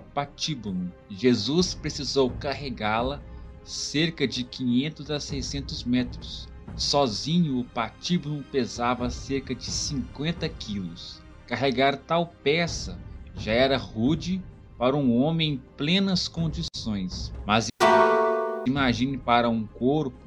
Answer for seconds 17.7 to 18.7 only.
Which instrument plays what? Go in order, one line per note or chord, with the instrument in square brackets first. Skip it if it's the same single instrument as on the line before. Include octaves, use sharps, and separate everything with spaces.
[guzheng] A3 A#3 F#4 G4 A#4 B4